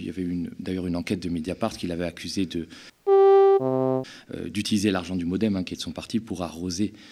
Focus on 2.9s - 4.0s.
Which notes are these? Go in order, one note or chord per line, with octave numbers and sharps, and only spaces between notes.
G4
C3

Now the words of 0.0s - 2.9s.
Il y avait d'ailleurs une enquête de Mediapart qui l'avait accusé